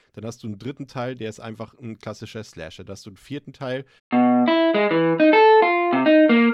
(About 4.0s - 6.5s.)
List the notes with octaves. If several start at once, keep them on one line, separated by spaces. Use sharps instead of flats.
B2
E4
G#3
E3
D#4
A4
F4
C3
D#4
A#3